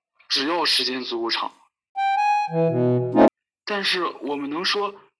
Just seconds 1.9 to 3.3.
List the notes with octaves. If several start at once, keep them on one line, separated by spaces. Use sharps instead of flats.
G5
G#5
E3
B2
A3 C4 C#4 D#4 F4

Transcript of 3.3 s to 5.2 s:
但是我们能说